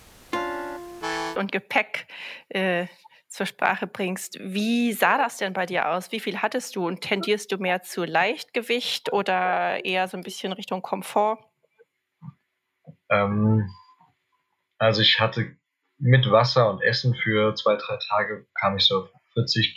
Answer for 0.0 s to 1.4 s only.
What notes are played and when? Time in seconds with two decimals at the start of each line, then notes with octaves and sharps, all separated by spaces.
0.33 C#4 D4 F4
1.03 E3 A4 G5 G#5 C#6